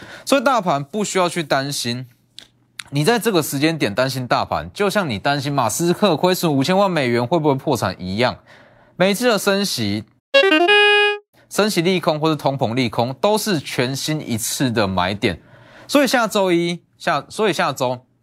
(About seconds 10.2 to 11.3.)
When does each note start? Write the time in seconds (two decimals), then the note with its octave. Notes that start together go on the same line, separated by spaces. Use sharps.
10.34 C#5
10.43 G4
10.51 D#4
10.59 F4
10.68 G#4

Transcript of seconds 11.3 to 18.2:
升息利空或者通膨利空，都是全新一次的买点。所以下周一下，所以下周